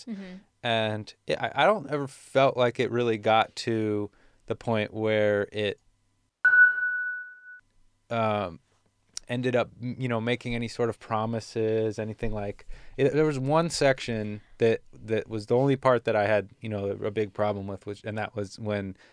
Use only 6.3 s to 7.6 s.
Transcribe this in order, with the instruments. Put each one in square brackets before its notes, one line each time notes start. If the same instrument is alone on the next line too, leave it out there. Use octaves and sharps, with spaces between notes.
[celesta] F#6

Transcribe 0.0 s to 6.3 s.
Hmm and it, I, I don't ever felt like it really got to the point where it